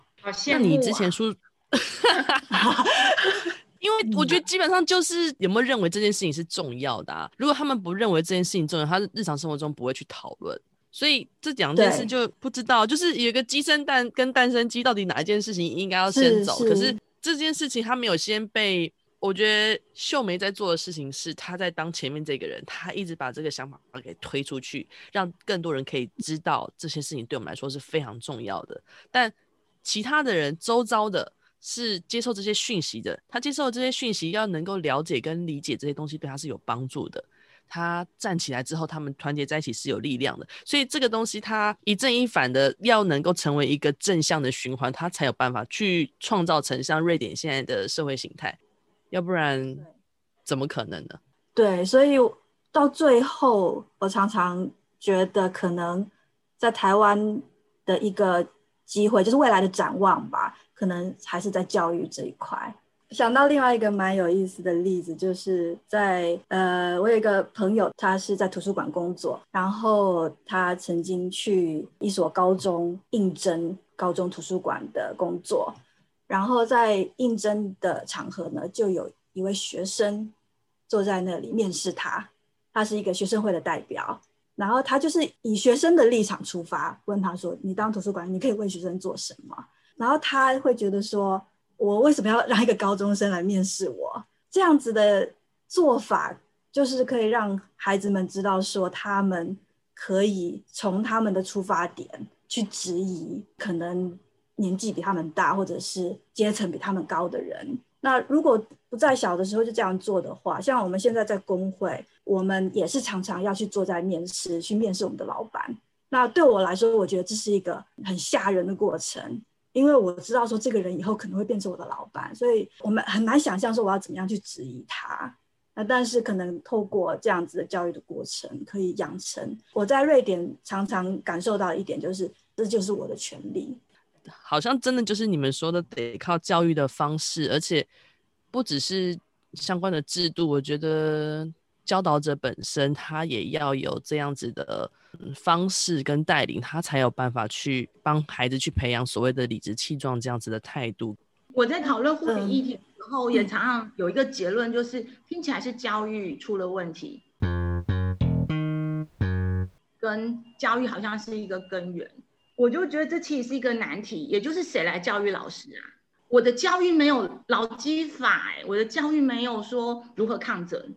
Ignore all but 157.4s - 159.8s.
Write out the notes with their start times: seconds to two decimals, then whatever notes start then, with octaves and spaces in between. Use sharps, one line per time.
157.42 F2
157.89 F#2
158.21 E1
158.49 D#3
159.21 F#2